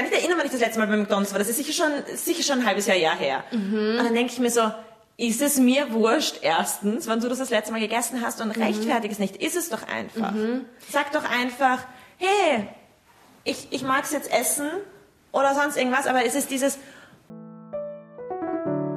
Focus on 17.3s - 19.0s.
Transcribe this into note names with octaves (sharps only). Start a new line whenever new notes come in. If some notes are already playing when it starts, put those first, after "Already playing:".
Already playing: E3 A3
D5
B4
F#4
E4
F#4
E4
D3 F#3 D4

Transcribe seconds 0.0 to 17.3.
nicht erinnern, wann ich das letzte Mal bei McDonalds war. Das ist sicher schon, sicher schon ein halbes Jahr, Jahr her. Und dann denke ich mir so, ist es mir wurscht, erstens, wann du das das letzte Mal gegessen hast und rechtfertig es nicht. Ist es doch einfach. Sag doch einfach, hey, ich, ich mag es jetzt essen oder sonst irgendwas, aber es ist dieses,